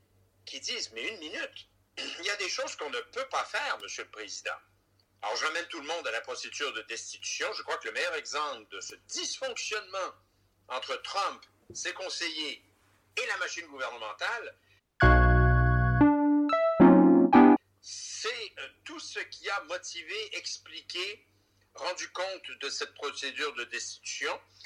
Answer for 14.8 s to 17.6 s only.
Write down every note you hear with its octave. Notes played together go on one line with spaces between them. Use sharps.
B1 B2 F5 C#6 F#6 G#6
D4
E5 E6
F#3 A#3 C4 C#4 D#4 F4
B3 D4 E4 G4 G5 G#5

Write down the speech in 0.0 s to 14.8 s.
qui disent, mais une minute, il y a des choses qu'on ne peut pas faire, Monsieur le Président. Alors, je ramène tout le monde à la procédure de destitution. Je crois que le meilleur exemple de ce dysfonctionnement entre Trump, ses conseillers et la machine gouvernementale,